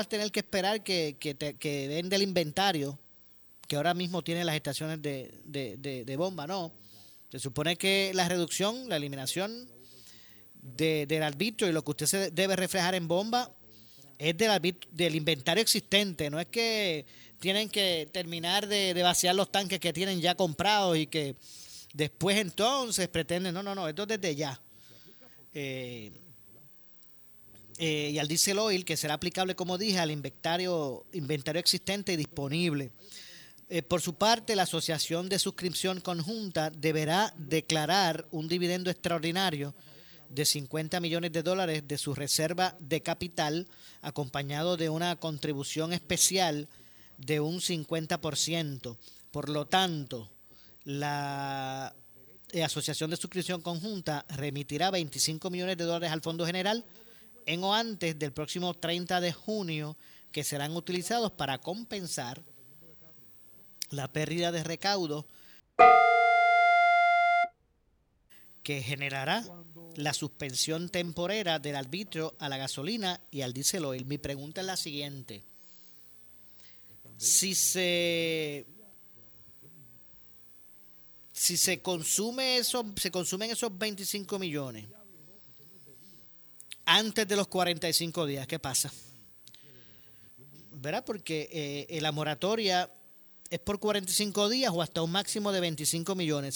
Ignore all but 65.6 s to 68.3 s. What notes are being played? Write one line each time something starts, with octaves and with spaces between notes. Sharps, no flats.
A4 A#4 F5 F#5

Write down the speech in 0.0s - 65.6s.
tener que esperar que, que, que vende el inventario que ahora mismo tiene las estaciones de, de, bomba, no. Se supone que la reducción, la eliminación del arbitrio y lo que usted se debe reflejar en bomba es del, del inventario existente, no es que tienen que terminar de, vaciar los tanques que tienen ya comprados y que después entonces pretenden, no, no, no, esto desde ya. Eh, eh, y al diesel oil, que será aplicable, como dije, al inventario, inventario existente y disponible. Eh, por su parte, la Asociación de Suscripción Conjunta deberá declarar un dividendo extraordinario de 50 millones de dólares de su reserva de capital, acompañado de una contribución especial de un 50%. Por lo tanto, la Asociación de Suscripción Conjunta remitirá 25 millones de dólares al Fondo General en o antes del próximo 30 de junio, que serán utilizados para compensar la pérdida de recaudo